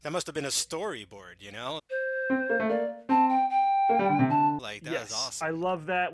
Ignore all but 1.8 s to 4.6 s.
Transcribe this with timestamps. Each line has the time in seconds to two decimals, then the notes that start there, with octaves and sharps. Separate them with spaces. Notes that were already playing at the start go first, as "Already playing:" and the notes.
1.90 C5
2.30 C4
2.49 A#3
2.60 A3
2.69 A#3 D5
3.09 C4 A5
3.29 G5
3.50 G5
3.89 A#3
3.99 G3
4.09 D3
4.19 C3
4.29 D3 A5